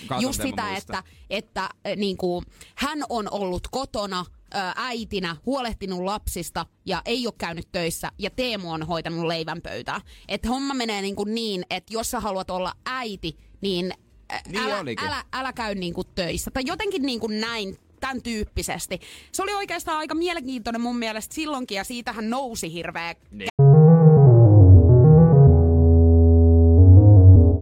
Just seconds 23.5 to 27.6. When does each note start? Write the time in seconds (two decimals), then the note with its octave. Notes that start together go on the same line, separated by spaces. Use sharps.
23.59 C#3
23.73 D#3
23.88 E3
24.02 D#3
24.17 C#3
24.26 B2
24.31 A#2
24.46 G#2
24.60 F#2
24.75 E2
24.89 B2
25.04 D#3
25.18 E3
25.33 C#3
25.47 E2
26.78 F#2
26.97 G#2
27.16 F#2
27.35 E2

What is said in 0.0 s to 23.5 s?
Katon Just sitä, muistan. että, että äh, niinku, hän on ollut kotona äitinä, huolehtinut lapsista ja ei ole käynyt töissä ja Teemu on hoitanut leivän pöytää. Että homma menee niin, kuin niin että jos sä haluat olla äiti, niin, Niin älä, olikin. älä, älä käy niin kuin töissä. Tai jotenkin niin kuin näin tämän tyyppisesti. Se oli oikeastaan aika mielenkiintoinen mun mielestä silloinkin ja siitähän nousi hirveä Niin.